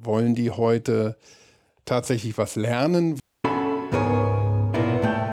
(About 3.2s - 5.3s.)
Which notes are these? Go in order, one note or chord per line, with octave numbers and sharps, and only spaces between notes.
C#4 F#4 A4 E5 B5
C#2 G#2 B3 G#4 A#4 C#5
B1 A#2 A#3 B3 E4
A2 A3 G5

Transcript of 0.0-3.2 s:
Wollen die heute tatsächlich was lernen?